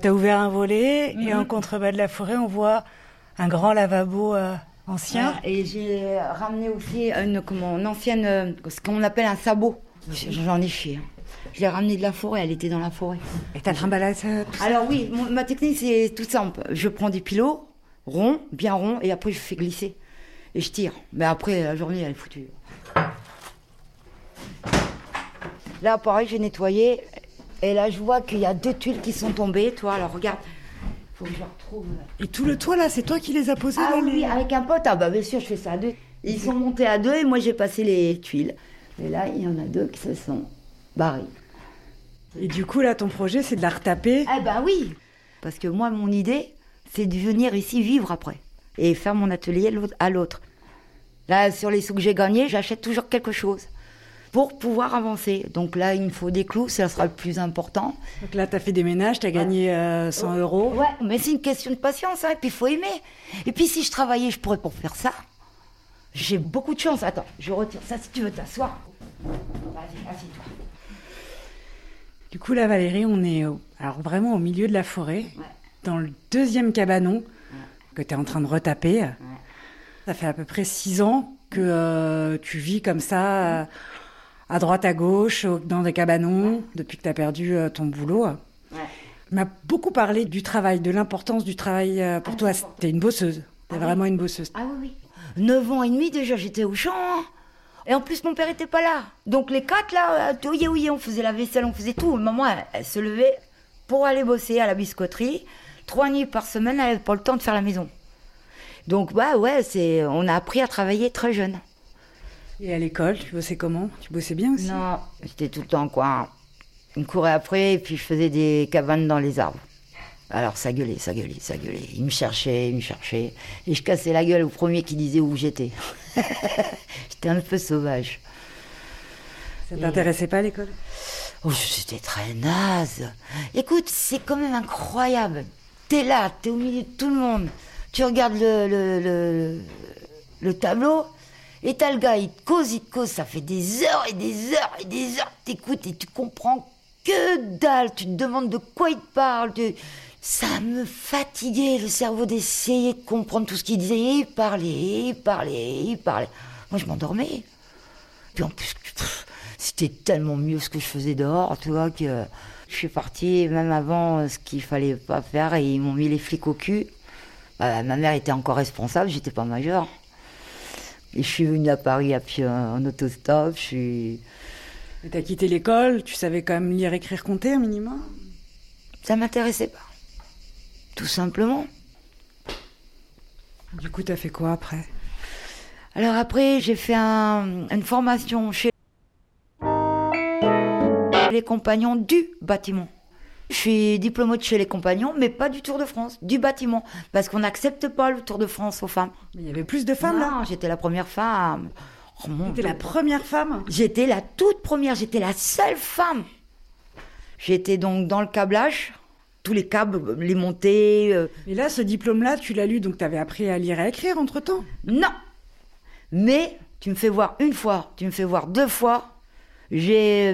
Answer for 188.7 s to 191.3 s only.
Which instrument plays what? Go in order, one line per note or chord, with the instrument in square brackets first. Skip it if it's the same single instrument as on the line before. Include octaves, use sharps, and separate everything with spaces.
[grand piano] G#1 G4 A5 [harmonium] D#4
[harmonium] E4 [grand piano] E5 C#7 D7
[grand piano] B2 E5 F#7 [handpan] G#3 A4 D#5
[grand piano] G2 [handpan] A3 C#4
[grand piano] G4 [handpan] G#4 A#4 [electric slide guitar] C#5 F#5 G5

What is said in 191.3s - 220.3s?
les compagnons du bâtiment. Je suis diplômée de chez les compagnons, mais pas du Tour de France, du bâtiment. Parce qu'on n'accepte pas le Tour de France aux femmes. Mais il y avait plus de femmes là Non, j'étais la première femme. Oh, T'étais la première femme? J'étais la toute première, j'étais la seule femme. J'étais donc dans le câblage, tous les câbles, les montées. euh, Et là, ce diplôme-là, tu l'as lu, donc t'avais appris à lire et à écrire entre-temps? Non Mais tu me fais voir une fois, tu me fais voir deux fois. J'ai